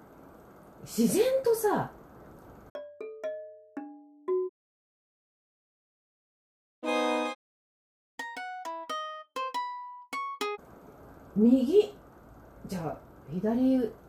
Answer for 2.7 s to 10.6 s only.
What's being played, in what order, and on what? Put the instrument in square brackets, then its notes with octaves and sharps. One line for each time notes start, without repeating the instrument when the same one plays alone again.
[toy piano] D5
A4
D#5
D4
F#4
[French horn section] B3 D#4 [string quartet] C5 G#5 D#6
[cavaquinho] A#5
F#5
E4
D#5
C5
B5
C#6
G#4